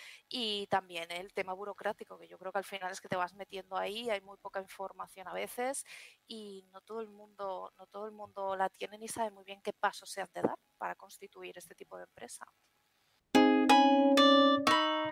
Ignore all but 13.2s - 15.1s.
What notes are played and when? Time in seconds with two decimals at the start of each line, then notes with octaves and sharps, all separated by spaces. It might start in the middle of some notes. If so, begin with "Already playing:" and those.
13.35 C4 D#4 G#4
13.69 C#4 G#5 B5
14.17 D5
14.67 D#4 B5 C#6 E6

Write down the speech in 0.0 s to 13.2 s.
y también el tema burocrático, que yo creo que al final es que te vas metiendo ahí, hay muy poca información a veces y no todo el mundo, no todo el mundo la tiene ni sabe muy bien qué pasos se han de dar para constituir este tipo de empresa.